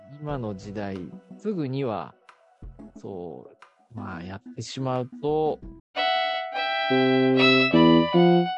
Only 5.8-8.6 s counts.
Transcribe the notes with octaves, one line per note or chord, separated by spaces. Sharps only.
E5 F#5
E5 G5
C3
E5 E6
E2 D5 B5
F3 F#5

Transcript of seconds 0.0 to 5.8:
今の時代、すぐには、そう、まあやってしまうと、